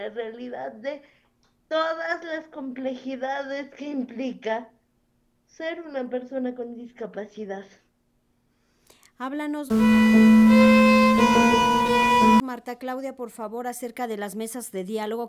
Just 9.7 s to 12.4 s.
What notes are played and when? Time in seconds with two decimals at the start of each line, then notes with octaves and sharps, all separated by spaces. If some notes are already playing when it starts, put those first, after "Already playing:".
Already playing: A3
9.80 B4
10.13 A3
10.48 C5
11.18 A#3 B4
11.35 A#3
11.52 A#3
11.87 B4
12.21 A3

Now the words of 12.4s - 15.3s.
Marta Claudia, por favor, acerca de las mesas de diálogo